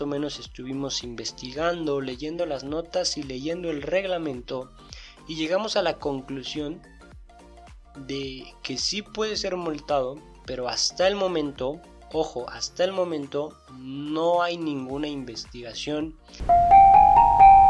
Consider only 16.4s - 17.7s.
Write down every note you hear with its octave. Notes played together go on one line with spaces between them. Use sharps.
F5
G5
G#5
A#5
G5